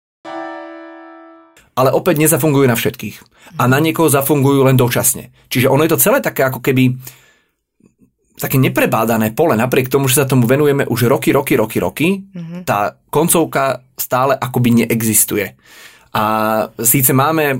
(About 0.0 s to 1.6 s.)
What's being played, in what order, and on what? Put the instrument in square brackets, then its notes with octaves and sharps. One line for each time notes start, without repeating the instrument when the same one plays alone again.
[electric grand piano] E4 D5 F#5 G5 A#5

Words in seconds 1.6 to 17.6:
ale opäť nezafungujú na všetkých. A na niekoho zafungujú len dočasne. Čiže ono je to celé také ako keby také neprebádané pole, napriek tomu, že sa tomu venujeme už roky, roky, roky, roky, mm-hmm. tá koncovka stále akoby neexistuje. A síce máme e,